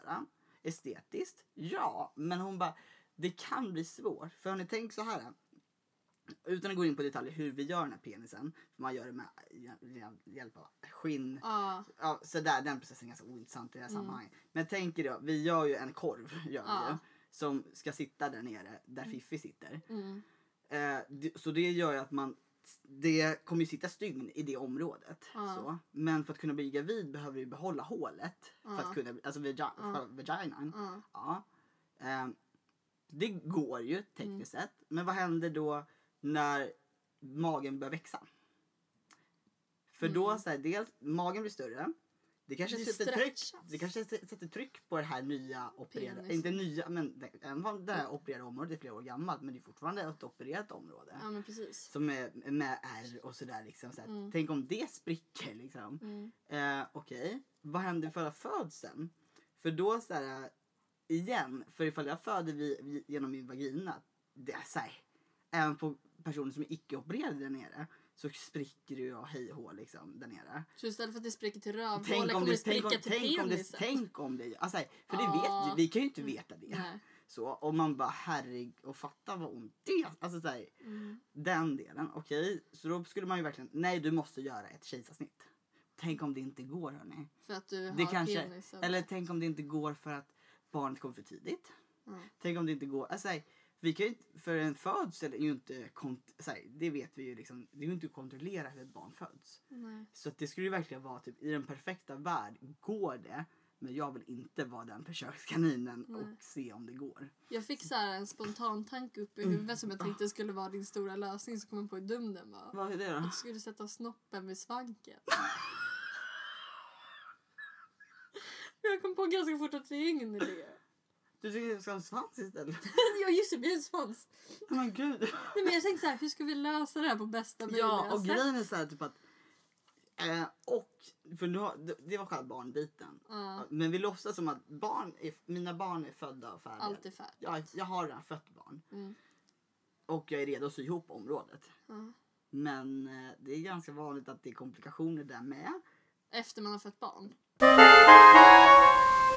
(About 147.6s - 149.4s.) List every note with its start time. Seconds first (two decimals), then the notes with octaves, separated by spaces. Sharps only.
147.62 C4 D5 D#5
147.78 G#4 A4 F5 A5 F6 F#6
148.07 D#4 G#4 C5 D#5 G#5 C6
148.34 E4 C#5 F#5 G#5 A#5
148.65 C#5 C#6
148.81 C5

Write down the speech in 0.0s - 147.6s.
ja. Estetiskt, ja. Men hon bara, det kan bli svårt. För har ni tänkt så här. Utan att gå in på detaljer hur vi gör den här penisen. För man gör det med hjäl- hjälp av skinn. Ja. Ja, så där, den processen är ganska ointressant i det här sammanhanget. Men tänk er då, vi gör ju en korv. Gör vi Ja. ju, som ska sitta där nere, där Fiffi sitter. Mm. Eh, så det gör ju att man det kommer ju sitta stygn i det området. Ja. Så. Men för att kunna bli gravid behöver vi behålla hålet. För att kunna, alltså vagi- själva vaginan. Ja. Eh, det går ju tekniskt Mm. sett. Men vad händer då när magen börjar växa? För Mm. då så här, dels magen blir större. Det kanske, Det sätter tryck, det kanske sätter tryck på det här nya opererade, Penisen. inte nya men det, även det här opererade området är flera år gammalt men det är fortfarande ett opererat område. ja, men precis. Som är med R och sådär liksom. Så här. Mm. Tänk om det spricker liksom. Mm. Eh, Okej, vad händer för födseln? För då så här, igen, för ifall jag föder vi, vi, genom min vagina, det är så här, även på personer som är icke-opererade där nere så spricker det ju och hej och hå liksom där nere. Så istället för att det spricker till rövhålet Tänk om kommer det, det tänk spricka om, till tänk om det, penisen. tänk om det, alltså, för det vet vi kan ju inte veta det. Nej. Så om man bara herregud och fatta vad ont det alltså så här, Mm. Den delen, okej. Så då skulle man ju verkligen, nej du måste göra ett kejsarsnitt. Tänk om det inte går hörni. För att du Det har kanske, penisen. eller tänk om det inte går för att barnet kommer för tidigt. Ja. Tänk om det inte går, alltså, här, vi kan ju, för en födsel är ju inte, kont- så här, det vet vi ju liksom, det är ju inte att kontrollera hur ett barn föds. Nej. Så att det skulle ju verkligen vara typ i den perfekta värld, går det? Men jag vill inte vara den försökskaninen Nej. och se om det går. Jag fick så här en spontan tanke upp i huvudet som jag tänkte skulle vara din stora lösning så kom jag på hur dum den var. Vad är det då? Du skulle sätta snoppen vid svanken. jag kom på ganska fort att det är ingen idé. Du tycker jag ska ha en svans istället? ja just det, blir en svans. Men gud. Nej, men jag tänkte så här, hur ska vi lösa det här på bästa möjliga Ja, och sätt? grejen är så här typ att... Eh, och, för nu har, det, det var själva barnbiten. Ja. Men vi låtsas som att barn är, mina barn är födda och färdiga. Allt är färdigt. Jag, jag har redan fött barn. Mm. Och jag är redo att sy ihop området. Ja. Men eh, det är ganska vanligt att det är komplikationer där med. Efter man har fött barn.